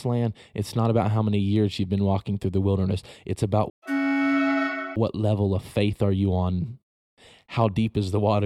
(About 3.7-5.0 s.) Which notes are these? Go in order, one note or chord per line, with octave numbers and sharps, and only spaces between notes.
C#4 F#4 E5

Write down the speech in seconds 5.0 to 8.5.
what level of faith are you on? How deep is the water